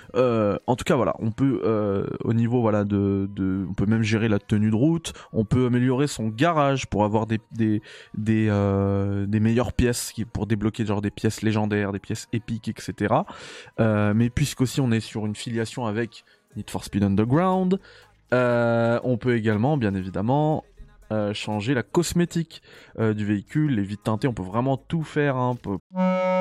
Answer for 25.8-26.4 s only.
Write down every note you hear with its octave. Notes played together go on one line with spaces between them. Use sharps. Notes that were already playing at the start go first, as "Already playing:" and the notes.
F#3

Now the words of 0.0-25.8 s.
euh, en tout cas voilà, on peut euh, au niveau voilà de, on peut même gérer la tenue de route, on peut améliorer son garage pour avoir des des des, euh, meilleures pièces pour débloquer genre des pièces légendaires, des pièces épiques, etc. Mais puisqu'aussi on est sur une filiation avec Need for Speed Underground, on peut également bien évidemment euh, changer la cosmétique euh, du véhicule, les vides teintés, on peut vraiment tout faire, hein,